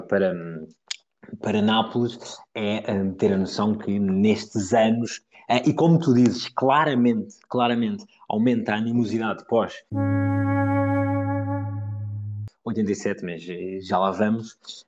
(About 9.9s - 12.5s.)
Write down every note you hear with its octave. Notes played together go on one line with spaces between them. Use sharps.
G#2 C#4